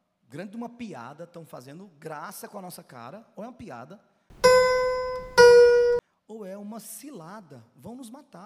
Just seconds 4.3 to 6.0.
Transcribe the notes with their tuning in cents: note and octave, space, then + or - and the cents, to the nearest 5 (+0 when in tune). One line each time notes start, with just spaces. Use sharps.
B4 +45
B4 -45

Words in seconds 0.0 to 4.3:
grande uma piada, estão fazendo graça com a nossa cara, ou é uma piada,